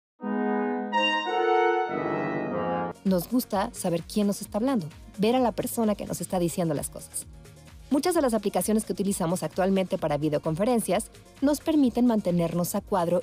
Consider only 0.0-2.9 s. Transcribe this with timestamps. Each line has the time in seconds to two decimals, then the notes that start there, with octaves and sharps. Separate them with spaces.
0.22 G#3 B3 D#4
0.93 D#4 C5 A#5
1.27 F4 A4 A#4 F#5
1.89 G1 C#2 D#3 E3 D#5 E5
2.49 F2 G#2 A#3